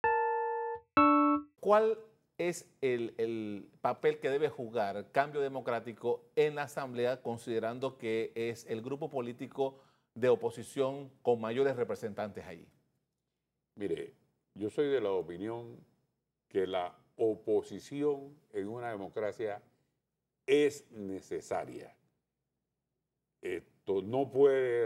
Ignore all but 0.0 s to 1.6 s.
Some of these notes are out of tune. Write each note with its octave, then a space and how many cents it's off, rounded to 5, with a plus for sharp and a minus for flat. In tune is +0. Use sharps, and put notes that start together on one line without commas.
A#4 +0 A5 +0
D4 +0 C#6 +0 E6 +0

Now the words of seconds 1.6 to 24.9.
¿cuál es el, el, papel que debe jugar Cambio Democrático en la Asamblea, considerando que es el grupo político de oposición con mayores representantes allí? Mire, yo soy de la opinión que la oposición en una democracia es necesaria. Esto no puede